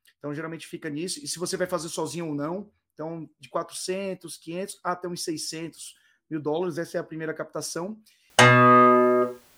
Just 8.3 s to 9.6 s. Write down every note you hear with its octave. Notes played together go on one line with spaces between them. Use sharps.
B2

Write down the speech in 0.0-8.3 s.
Então, geralmente fica nisso. E se você vai fazer sozinho ou não, então de 400, 500 até uns 600 mil dólares, essa é a primeira captação.